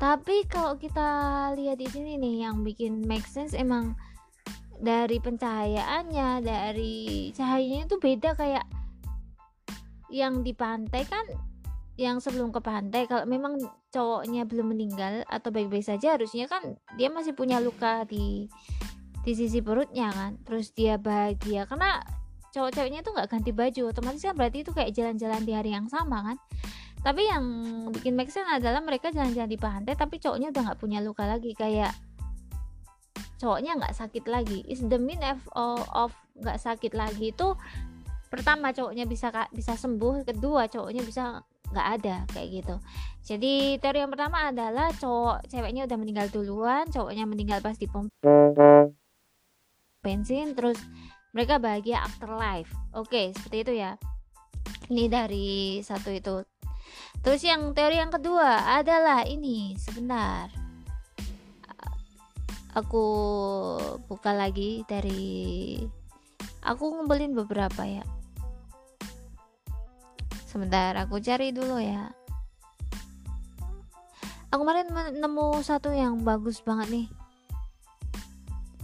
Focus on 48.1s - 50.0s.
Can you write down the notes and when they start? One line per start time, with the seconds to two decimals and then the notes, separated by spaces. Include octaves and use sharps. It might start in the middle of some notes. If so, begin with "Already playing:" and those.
48.25 D3
48.58 D3